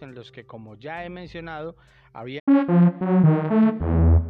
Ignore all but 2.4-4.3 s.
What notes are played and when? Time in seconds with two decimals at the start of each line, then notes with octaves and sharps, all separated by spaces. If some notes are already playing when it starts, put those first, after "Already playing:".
2.48 C#4
2.68 F3
3.01 F#3
3.23 D#3
3.50 A3
3.80 E2